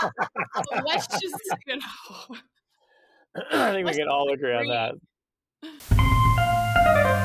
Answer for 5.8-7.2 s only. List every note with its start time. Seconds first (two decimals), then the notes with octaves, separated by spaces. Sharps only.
5.91 A#2
5.99 C3 C6
6.11 A#2
6.25 A2
6.38 F5
6.76 G2 F5
6.86 D#5
6.95 D5
7.05 C5